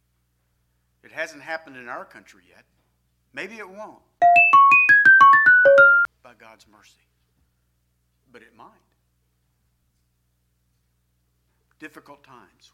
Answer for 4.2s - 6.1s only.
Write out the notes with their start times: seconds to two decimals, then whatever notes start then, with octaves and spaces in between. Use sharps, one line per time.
4.22 F5
4.36 E7
4.53 C#6
4.72 D#7
4.89 G#6
5.05 G6
5.21 C#6
5.33 A6
5.46 F#6
5.65 C#5
5.78 F6